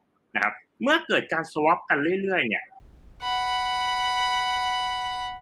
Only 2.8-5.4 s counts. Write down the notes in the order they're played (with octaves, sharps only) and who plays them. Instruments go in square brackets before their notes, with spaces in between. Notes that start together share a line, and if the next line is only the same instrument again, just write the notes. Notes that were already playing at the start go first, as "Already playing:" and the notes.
[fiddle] F#5 B5